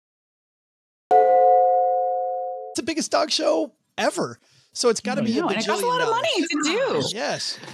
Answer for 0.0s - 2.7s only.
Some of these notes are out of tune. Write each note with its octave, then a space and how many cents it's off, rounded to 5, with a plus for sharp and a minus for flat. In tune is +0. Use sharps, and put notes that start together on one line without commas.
A4 +0 C5 -5 F#5 -35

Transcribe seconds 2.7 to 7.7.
the biggest dog show ever. So it's got to be a No, and it costs a lot of money to do. Yes.